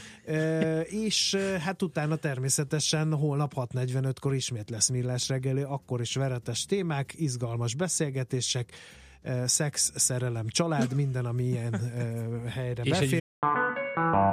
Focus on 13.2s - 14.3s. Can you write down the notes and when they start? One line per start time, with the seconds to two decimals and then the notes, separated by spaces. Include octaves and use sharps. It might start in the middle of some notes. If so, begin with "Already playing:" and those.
13.43 D3
13.56 B3
13.76 C#5
13.97 E3
14.13 G2